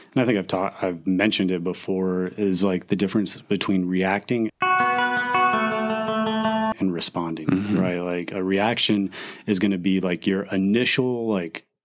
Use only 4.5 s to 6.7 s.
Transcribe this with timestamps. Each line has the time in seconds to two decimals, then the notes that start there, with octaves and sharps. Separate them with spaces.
4.62 F#4
4.80 B3
4.98 B4
5.17 B3
5.34 F#4
5.53 A3
5.72 A3
5.90 A3
6.08 A3
6.26 A3
6.45 A3